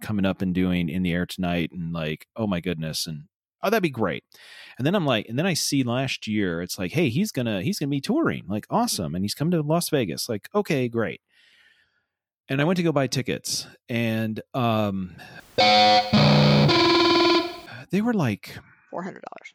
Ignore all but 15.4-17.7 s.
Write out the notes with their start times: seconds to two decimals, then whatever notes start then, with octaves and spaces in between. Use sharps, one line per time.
15.59 C5 F#5
16.13 D3 G#3
16.69 E4 F4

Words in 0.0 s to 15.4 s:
coming up and doing in the air tonight and like oh my goodness and oh that'd be great and then i'm like and then i see last year it's like hey he's gonna he's gonna be touring like awesome and he's coming to las vegas like okay great and I went to go buy tickets, and um,